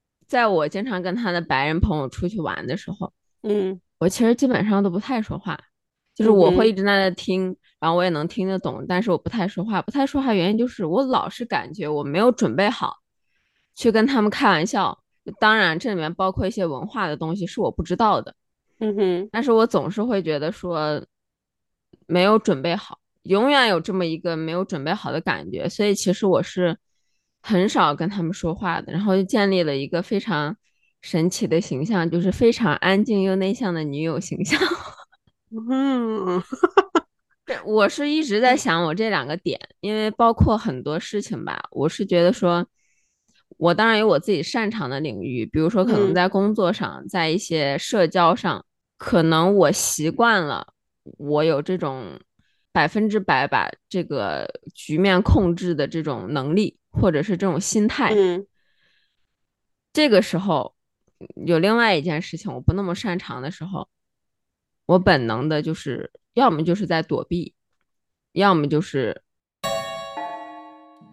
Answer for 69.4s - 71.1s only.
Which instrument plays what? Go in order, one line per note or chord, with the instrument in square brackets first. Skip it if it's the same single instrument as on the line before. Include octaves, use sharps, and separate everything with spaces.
[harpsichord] C#5 [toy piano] E5 G5
[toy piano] D#4 F5 A5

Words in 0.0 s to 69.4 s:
在我经常跟他的白人朋友出去玩的时候，嗯，我其实基本上都不太说话，就是我会一直在那听。然后我也能听得懂，但是我不太说话。不太说话原因就是我老是感觉我没有准备好去跟他们开玩笑。当然，这里面包括一些文化的东西是我不知道的。嗯哼。但是我总是会觉得说没有准备好，永远有这么一个没有准备好的感觉。所以其实我是很少跟他们说话的。然后就建立了一个非常神奇的形象，就是非常安静又内向的女友形象。嗯。我是一直在想我这两个点，因为包括很多事情吧，我是觉得说，我当然有我自己擅长的领域，比如说可能在工作上，在一些社交上，可能我习惯了，我有这种百分之百把这个局面控制的这种能力，或者是这种心态。嗯。这个时候有另外一件事情我不那么擅长的时候，我本能的就是。要么就是在躲避，要么就是